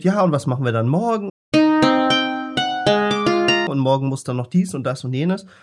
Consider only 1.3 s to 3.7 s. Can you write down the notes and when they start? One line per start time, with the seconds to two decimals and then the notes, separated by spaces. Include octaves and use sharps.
1.54 D#4
1.82 C4
2.10 G5
2.57 F#5
2.87 G#3
3.11 D6
3.26 F4
3.48 A#5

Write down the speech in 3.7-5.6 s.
Und morgen muss dann noch dies und das und jenes.